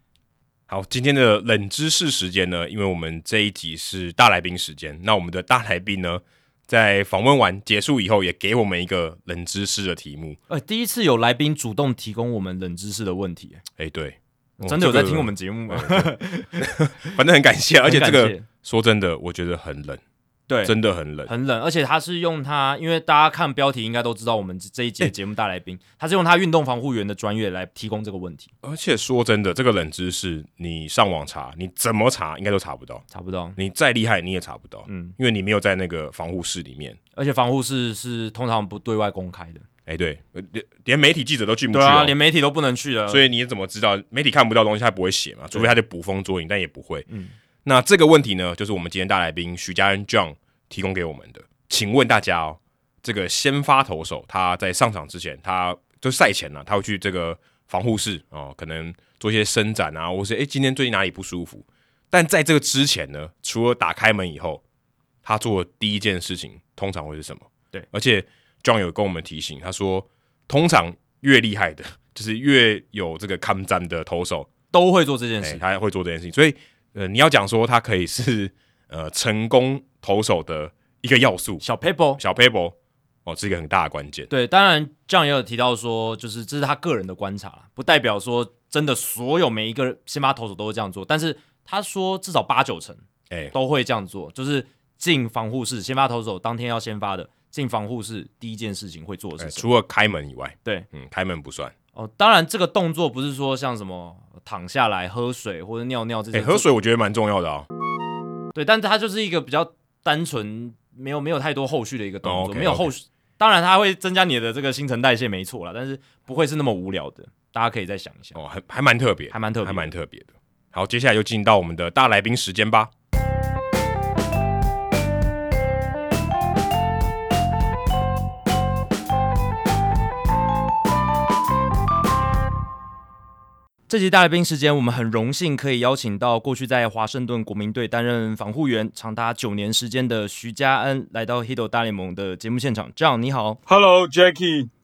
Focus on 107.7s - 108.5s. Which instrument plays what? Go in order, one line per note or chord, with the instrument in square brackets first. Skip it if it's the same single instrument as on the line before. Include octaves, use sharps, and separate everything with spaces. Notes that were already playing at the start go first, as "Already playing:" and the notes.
Already playing: [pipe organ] E3 A#3 F4 G#4
[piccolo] C#6
A#5